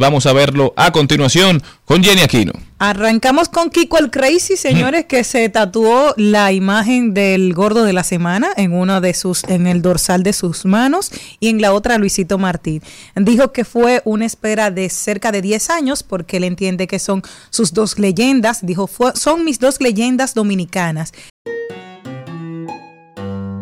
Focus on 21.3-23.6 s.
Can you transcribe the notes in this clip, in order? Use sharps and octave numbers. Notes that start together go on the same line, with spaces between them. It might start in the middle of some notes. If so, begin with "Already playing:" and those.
A#4
F#3
C3
E3
G#5
G2